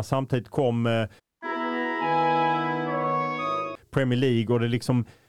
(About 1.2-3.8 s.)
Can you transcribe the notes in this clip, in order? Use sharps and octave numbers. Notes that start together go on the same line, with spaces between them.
B3 E4 F#4 G#4 A#5
D#3 B3 D#4 G#5
C#5
G#1 E4 D#6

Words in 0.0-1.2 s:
Samtidigt kom eh,